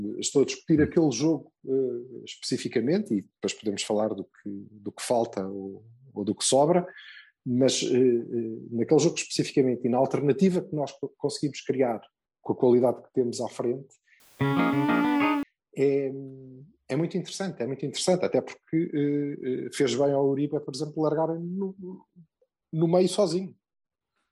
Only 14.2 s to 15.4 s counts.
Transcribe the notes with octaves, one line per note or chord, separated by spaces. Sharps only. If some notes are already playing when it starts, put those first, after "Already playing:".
C#3 C#4
F3 A#3 D#4 G#4
C#3 D4
F3 A#3 D#4 G#4
B3
D#4 G#4 C#5